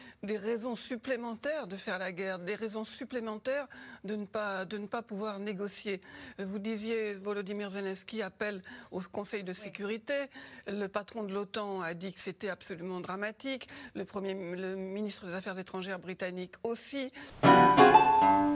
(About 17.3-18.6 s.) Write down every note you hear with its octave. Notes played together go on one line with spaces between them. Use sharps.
D3 F3 G3 B3 E4 F#4
C4 F4 F#4 G#4
A5
G2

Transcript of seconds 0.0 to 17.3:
des, raisons supplémentaires de faire la guerre, des raisons supplémentaires de ne pas, de ne pas pouvoir négocier. Vous disiez, Volodymyr Zelensky appelle au Conseil de sécurité. Le patron de l'OTAN a dit que c'était absolument dramatique. Le, premier, le ministre des Affaires étrangères britannique aussi.